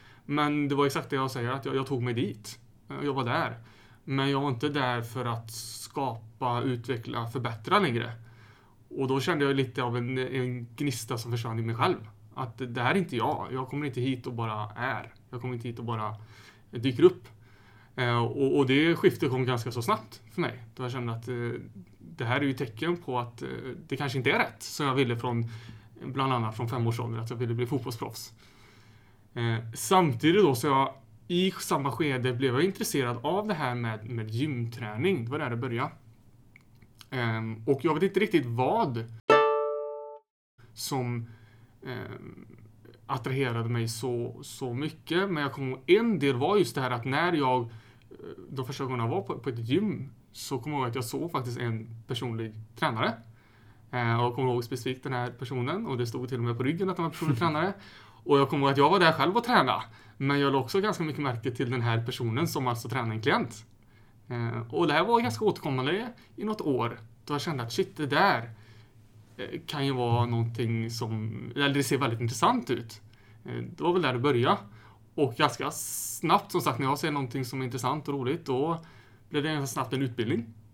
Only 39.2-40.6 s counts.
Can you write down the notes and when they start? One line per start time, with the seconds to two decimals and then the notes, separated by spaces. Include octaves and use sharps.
39.30 A4 D5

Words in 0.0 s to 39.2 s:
Men det var exakt det jag säger, att jag, jag tog mig dit. Eh, jag var där. Men jag var inte där för att skapa, utveckla, förbättra längre. Och då kände jag lite av en, en gnista som försvann i mig själv. Att det här är inte jag. Jag kommer inte hit och bara är. Jag kommer inte hit och bara dyker upp. Eh, och, och, det skiftet kom ganska så snabbt för mig. Då jag kände att eh, det här är ju tecken på att eh, det kanske inte är rätt som jag ville från bland annat från femårsåldern, att jag ville bli fotbollsproffs. Eh, samtidigt då så jag i samma skede blev jag intresserad av det här med, med gymträning. Det var där det började. Ehm, och jag vet inte riktigt vad